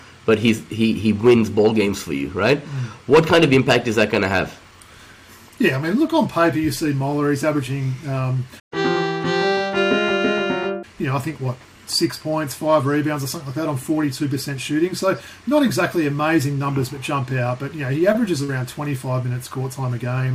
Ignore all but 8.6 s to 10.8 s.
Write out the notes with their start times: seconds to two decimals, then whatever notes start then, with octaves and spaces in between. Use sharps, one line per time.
8.73 E3 G4
8.85 F3
8.94 E3
9.24 F3 G4
9.41 G3
9.57 G3
9.74 G3 F4
9.91 G#3
10.08 G3
10.24 G#3
10.37 G3
10.50 F#3
10.62 G3